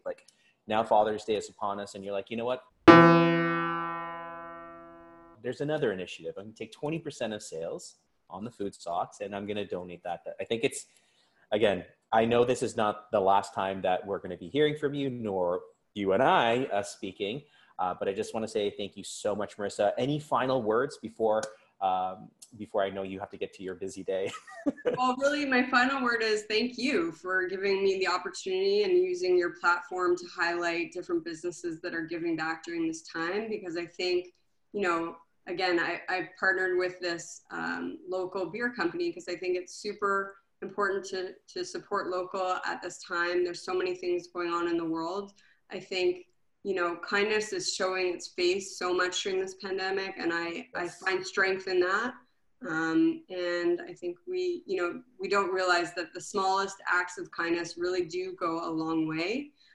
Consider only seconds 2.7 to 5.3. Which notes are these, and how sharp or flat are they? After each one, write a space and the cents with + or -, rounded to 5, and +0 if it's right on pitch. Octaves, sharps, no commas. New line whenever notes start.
E3 +30 C4 -10